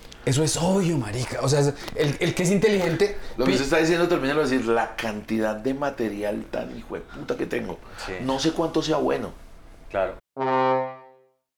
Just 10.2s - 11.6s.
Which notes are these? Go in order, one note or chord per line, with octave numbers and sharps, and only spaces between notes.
C3